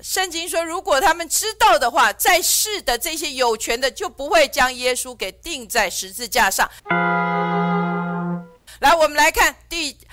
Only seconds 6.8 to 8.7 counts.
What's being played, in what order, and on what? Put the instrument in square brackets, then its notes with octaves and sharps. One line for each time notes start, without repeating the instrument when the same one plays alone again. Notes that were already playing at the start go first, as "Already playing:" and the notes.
[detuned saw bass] F3 [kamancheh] G#4 [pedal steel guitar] B4 F5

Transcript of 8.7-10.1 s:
来，我们来看第